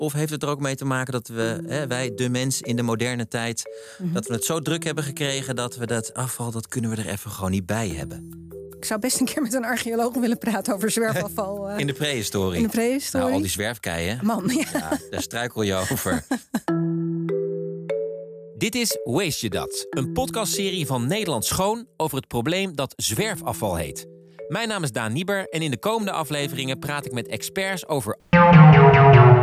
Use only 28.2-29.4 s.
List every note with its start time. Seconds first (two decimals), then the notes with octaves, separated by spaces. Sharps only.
28.33 F3
28.53 D#3
28.73 C#3
28.93 C#3
29.13 B2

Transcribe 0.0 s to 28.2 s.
Of heeft het er ook mee te maken dat we, hè, wij, de mens in de moderne tijd, Mhm. dat we het zo druk hebben gekregen dat we dat afval, dat kunnen we er even gewoon niet bij hebben? Ik zou best een keer met een archeoloog willen praten over zwerfafval. eh, In de prehistorie. in de prehistorie. Nou, al die zwerfkeien. Man, ja. Ja, daar struikel je over. Dit is Waste Je Dat, een podcastserie van Nederland Schoon over het probleem dat zwerfafval heet. Mijn naam is Daan Nieber en in de komende afleveringen praat ik met experts over